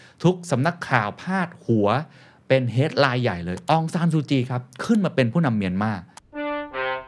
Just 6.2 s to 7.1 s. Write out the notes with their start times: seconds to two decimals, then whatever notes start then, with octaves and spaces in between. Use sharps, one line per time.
6.35 D4
6.73 C3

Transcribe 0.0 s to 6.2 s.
ทุกสำนักข่าวพาดหัว เป็น headline ใหญ่เลยอองซานซูจีครับขึ้นมาเป็นผู้นำเมียนมา